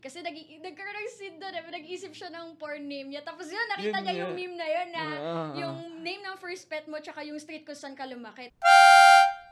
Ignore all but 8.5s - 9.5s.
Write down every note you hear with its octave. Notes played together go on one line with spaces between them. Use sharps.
F5 G5